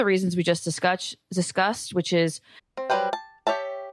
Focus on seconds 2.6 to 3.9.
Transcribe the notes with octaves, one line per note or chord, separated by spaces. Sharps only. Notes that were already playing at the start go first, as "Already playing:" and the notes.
C4
F#3 G3 B4 C5 G5
A5
G4 C#5 E5 A5